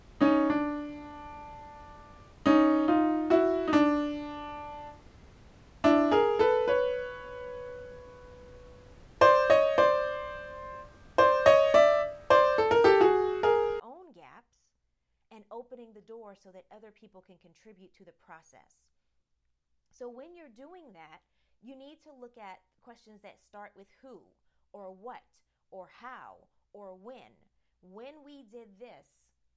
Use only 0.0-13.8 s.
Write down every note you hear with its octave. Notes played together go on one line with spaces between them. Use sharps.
C#4 D#4
D4
C#4 D#4
D#4 F4
E4 F#4
D#4
D4
D4 E4
G#4 A#4
A4 B4
B4 C#5
C5 D5
C#5 D#5
C5 D5
C5 D5
C#5 D#5
D5 E5
C5 D5
A4
A#4
G4 A4
F#4 G#4
G#4 A#4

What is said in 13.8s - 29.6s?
own gaps and opening the door so that other people can contribute to the process. So when you're doing that, you need to look at questions that start with who or what or how or when. When we did this,